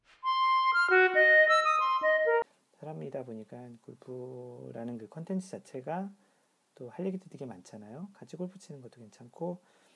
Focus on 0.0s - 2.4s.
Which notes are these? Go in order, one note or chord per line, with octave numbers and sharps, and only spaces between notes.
C6
F6
F#4
D#5
E6
D#6
C6
D#5
A#4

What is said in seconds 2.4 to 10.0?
사람이다 보니까 골프라는 그 컨텐츠 자체가 또 할 얘기도 되게 많잖아요. 같이 골프 치는 것도 괜찮고